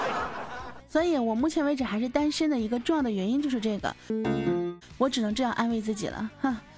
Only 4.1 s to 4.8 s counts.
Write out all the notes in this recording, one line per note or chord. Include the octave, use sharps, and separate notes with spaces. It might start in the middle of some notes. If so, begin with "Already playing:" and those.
Already playing: A3
C#2
F3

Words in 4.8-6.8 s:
我只能这样安慰自己了哈，